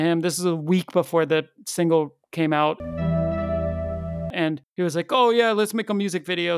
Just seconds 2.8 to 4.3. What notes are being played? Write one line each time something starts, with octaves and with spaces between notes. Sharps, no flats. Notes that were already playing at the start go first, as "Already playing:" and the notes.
Already playing: E2 D5
E3 G3 E5
E5
E2 D5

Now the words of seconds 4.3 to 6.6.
And he was like, oh, yeah, let's make a music video.